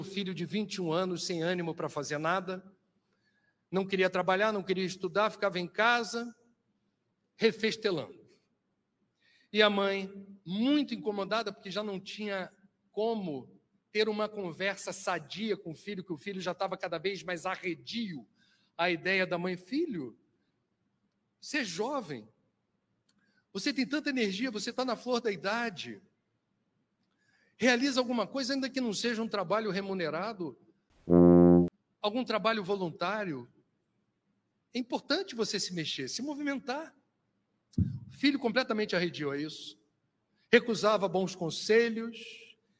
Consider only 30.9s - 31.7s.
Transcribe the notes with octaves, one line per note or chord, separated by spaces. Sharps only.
F2